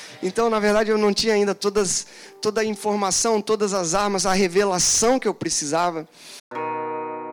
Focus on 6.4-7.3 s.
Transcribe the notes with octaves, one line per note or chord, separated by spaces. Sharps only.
B2 D#3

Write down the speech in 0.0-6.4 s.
Então, na verdade, eu não tinha ainda todas, toda a informação, todas as armas, a revelação que eu precisava.